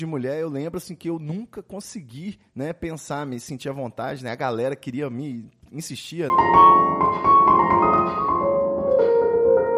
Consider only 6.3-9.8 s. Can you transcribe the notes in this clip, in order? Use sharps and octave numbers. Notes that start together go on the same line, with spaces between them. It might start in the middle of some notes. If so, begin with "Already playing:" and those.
Already playing: C6
A#5
C#6
C6
C#6
C6
A#5
C6
D#6
D#6
C#6
C6
C#5
C#5
C5
A#4
A#4
A#4
C5
A#4